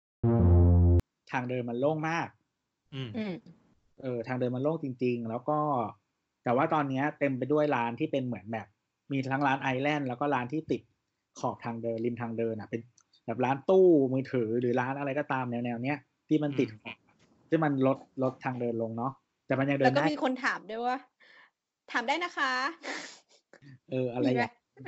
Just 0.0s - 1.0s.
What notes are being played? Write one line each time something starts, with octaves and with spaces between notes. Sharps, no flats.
A#2
F2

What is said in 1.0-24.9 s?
ทางเดินมันโล่งมากอืมอืมเออ ทางเดินมันโล่งจริง ๆ แล้วก็แต่ว่าตอนเนี้ยเต็มไปด้วยร้านที่เป็นเหมือนแบบมีทั้งร้านไอแลนด์แล้วก็ร้านที่ติดขอบทางเดินริมทางเดินอะเป็นแบบร้านตู้มือถือหรือร้านอะไรก็ตามแนวๆเนี้ยที่มันติดขอบที่มันลดลดทางเดินลงเนาะแต่มันยังเดิแล้วนก็ได้มีคนถามด้วยว่าถามได้นะคะเอออะไรมีไหมอย่าง